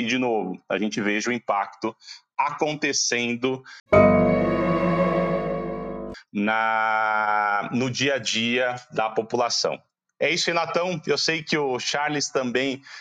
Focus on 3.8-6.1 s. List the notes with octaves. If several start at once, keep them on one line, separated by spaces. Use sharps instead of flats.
G1 E3 F3 C#5 D#5 C#7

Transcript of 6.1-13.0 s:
na, no dia a dia da população. É isso, Renatão. Eu sei que o Charles também,